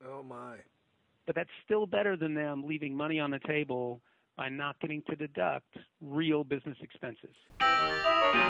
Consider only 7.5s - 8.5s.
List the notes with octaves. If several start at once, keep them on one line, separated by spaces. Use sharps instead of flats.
E3 C4 G4 E6 A#6 D7 F#7
D#2 D#3
A6
E4 E5 D#6 F7
D4 A#4 C#5
A#2 F#3 F4 G4 D#7